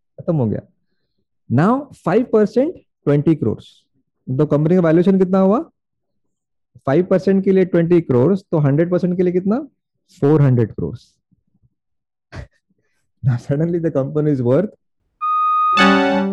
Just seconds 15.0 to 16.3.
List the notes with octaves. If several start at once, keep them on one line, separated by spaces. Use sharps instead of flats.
D#6
G3 C#4 F#5 A5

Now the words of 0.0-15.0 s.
खत्म हो गया। Now five percent twenty crore तो कंपनी का वैल्यूएशन कितना हुआ? फाइव परसेंट के लिए ट्वेंटी करोड़ तो हंड्रेड परसेंट के लिए कितना? फोर हंड्रेड करोड़ ना suddenly the company is worth